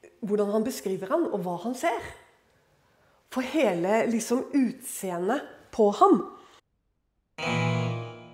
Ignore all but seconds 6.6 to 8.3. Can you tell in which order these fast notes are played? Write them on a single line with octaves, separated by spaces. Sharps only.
D#3 E3 A#2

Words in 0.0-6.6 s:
hvordan han beskriver han, og hva han ser. For hele liksom utseendet på ham